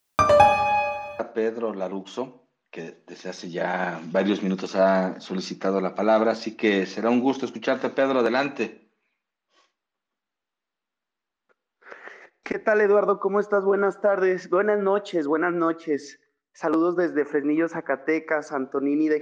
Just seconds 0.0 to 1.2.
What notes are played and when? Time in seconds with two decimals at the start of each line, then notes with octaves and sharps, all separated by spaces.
0.19 D6
0.29 D5
0.40 G#5